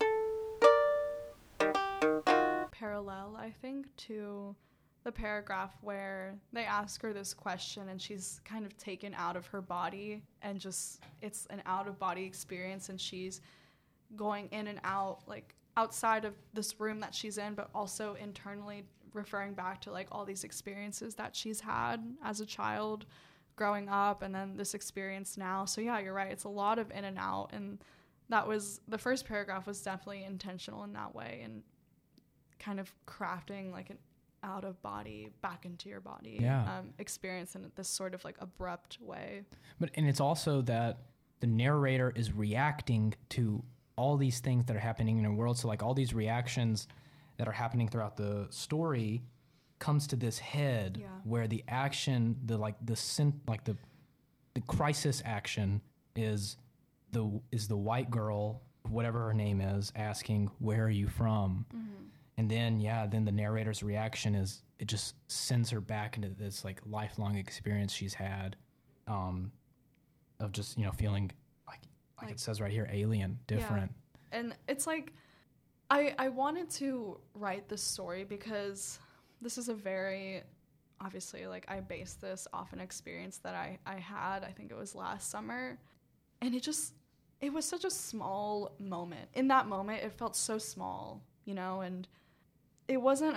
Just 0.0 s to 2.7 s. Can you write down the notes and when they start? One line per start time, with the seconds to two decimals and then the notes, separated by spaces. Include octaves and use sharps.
0.01 A4
0.62 A#4 D5
1.60 D#3 G3
1.75 G4
2.02 D#3
2.27 D#3 F4 F#4